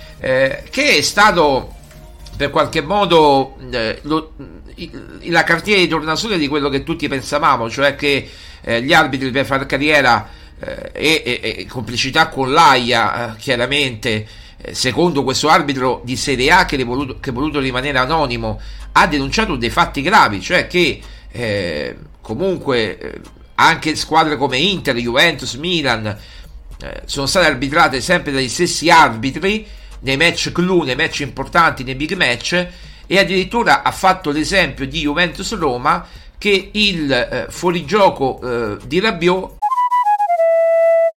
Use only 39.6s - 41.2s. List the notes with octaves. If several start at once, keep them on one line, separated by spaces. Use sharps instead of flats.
G#5
C6
B5
B5
G#5
G#5
F5
E5